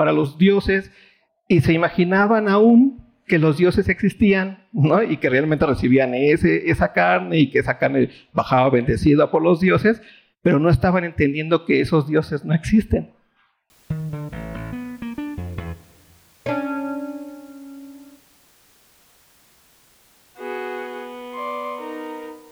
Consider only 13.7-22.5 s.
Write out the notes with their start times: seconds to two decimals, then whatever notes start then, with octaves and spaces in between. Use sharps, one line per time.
13.90 D#3
14.13 D3
14.32 A1
14.54 A1
14.72 B3
15.02 A#3
15.18 D4
15.37 F2
15.58 E2
16.46 C#4 D4
20.38 B3 F#4 G#4
21.34 D5 C6
21.79 D#4 A#4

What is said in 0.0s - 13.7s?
para los dioses y se imaginaban aún que los dioses existían, ¿no? Y que realmente recibían ese, esa carne y que esa carne bajaba bendecida por los dioses, pero no estaban entendiendo que esos dioses no existen.